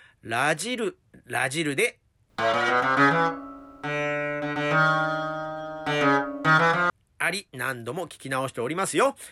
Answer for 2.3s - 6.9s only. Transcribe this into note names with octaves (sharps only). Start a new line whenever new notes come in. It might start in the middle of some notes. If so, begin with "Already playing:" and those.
A2
A#2
B2
C3
C#3
E3
D3
D3
D3
D#3
D3
C#3
D#3
E3
F3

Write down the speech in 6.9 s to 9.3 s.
あり、何度も聞き直しておりますよ。